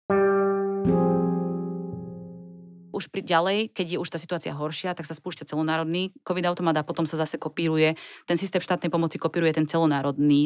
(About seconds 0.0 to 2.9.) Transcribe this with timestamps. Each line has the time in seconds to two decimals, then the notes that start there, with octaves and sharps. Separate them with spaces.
0.10 G3
0.85 F3 C4 G#4